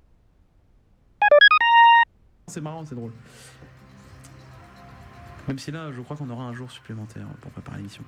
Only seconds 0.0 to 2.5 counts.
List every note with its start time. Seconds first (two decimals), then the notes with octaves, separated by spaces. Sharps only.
1.22 G#5
1.31 D5
1.41 G#6
1.51 D#6
1.61 A#5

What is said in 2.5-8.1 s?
c'est marrant, c'est drôle. Même si là, je crois qu'on aura un jour supplémentaire pour préparer l'émission.